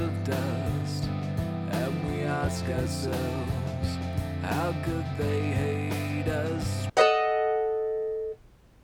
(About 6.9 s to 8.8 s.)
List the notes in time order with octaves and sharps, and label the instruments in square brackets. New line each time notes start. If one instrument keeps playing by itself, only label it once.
[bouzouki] A4 B4 D#5 F#5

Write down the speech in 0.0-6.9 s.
of dust. And we ask ourselves, how could they hate us?